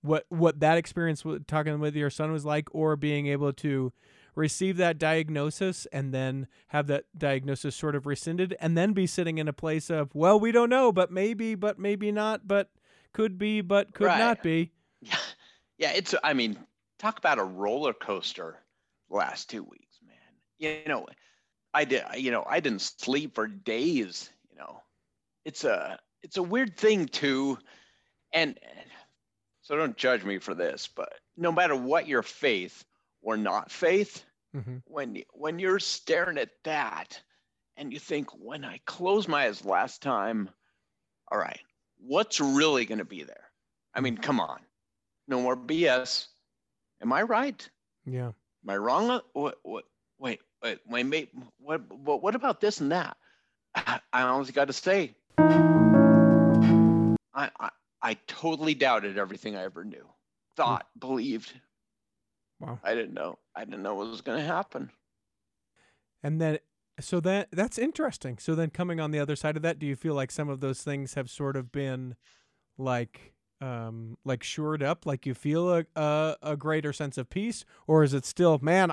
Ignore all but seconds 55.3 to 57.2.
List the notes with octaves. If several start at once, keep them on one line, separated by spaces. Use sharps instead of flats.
E3 D#4
E3
A2
E3 C#4
E3
E3
A2
E3
A2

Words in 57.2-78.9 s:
I, I i totally doubted everything i ever knew. Thought believed Wow. i didn't know i didn't know what was going to happen And then, so that that's interesting. So then, coming on the other side of that, do you feel like some of those things have sort of been like, um, like shored up? Like you feel a a, a greater sense of peace, or is it still, man?